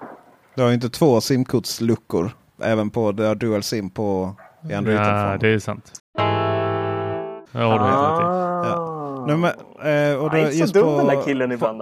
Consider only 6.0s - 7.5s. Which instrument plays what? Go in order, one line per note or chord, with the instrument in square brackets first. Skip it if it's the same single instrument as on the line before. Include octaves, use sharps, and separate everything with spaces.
[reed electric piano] G#2 [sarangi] E3 [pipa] G#3 A3 [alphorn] G4